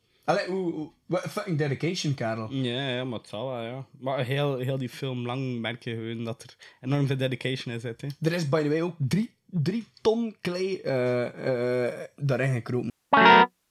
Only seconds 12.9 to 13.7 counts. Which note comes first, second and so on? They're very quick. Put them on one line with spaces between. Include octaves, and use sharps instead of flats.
C#4 A3 F#3 A#4 B3